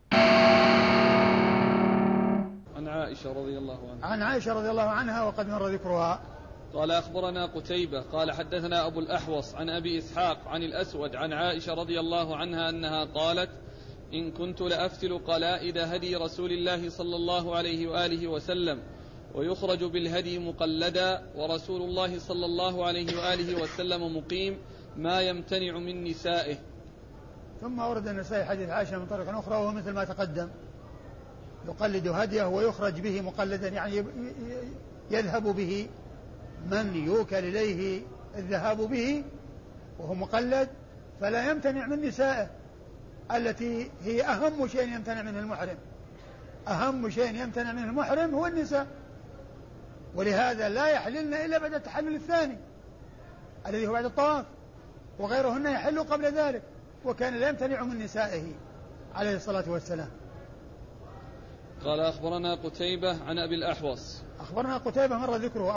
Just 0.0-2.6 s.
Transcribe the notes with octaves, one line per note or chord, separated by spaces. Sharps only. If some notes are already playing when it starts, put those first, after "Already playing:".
G3 A#3 F#4 E5 G5